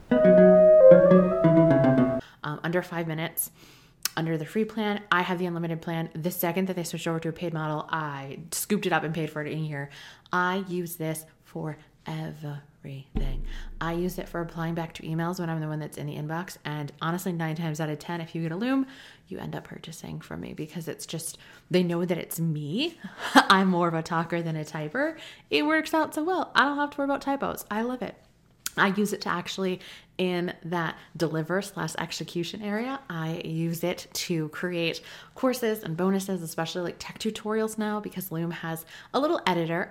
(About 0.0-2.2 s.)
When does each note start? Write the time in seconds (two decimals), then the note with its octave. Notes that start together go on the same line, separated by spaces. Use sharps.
0.11 B3 D#5
0.24 F#3
0.38 F#3
0.81 C5
0.91 F3 C#5
1.06 D5
1.11 F#3
1.18 D#5
1.31 E5
1.44 E3
1.57 E3
1.70 C#3
1.84 C3
1.98 B2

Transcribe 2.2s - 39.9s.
um, under five minutes. Under the free plan, I have the unlimited plan. The second that they switched over to a paid model, I scooped it up and paid for it in here. I use this for everything. I use it for applying back to emails when I'm the one that's in the inbox. And honestly, nine times out of 10, if you get a Loom, you end up purchasing from me because it's just, they know that it's me. I'm more of a talker than a typer. It works out so well. I don't have to worry about typos. I love it. I use it to actually in that deliver slash execution area. I use it to create courses and bonuses, especially like tech tutorials now, because Loom has a little editor.